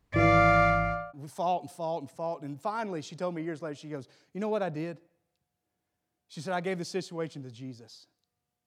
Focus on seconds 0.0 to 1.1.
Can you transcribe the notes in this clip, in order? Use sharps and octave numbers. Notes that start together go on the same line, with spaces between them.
G#1 E3 D5 F5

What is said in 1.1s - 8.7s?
And we fought and fought and fought. And finally she told me years later, she goes, You know what I did? She said, I gave the situation to Jesus.